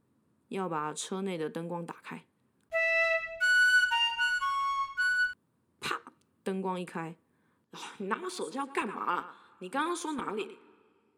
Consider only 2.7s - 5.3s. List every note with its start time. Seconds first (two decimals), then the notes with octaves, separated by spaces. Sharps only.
2.72 E5
3.41 F#6
3.91 A#5
4.19 F#6
4.41 C#6
4.98 F#6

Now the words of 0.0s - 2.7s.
要把车内的灯光打开。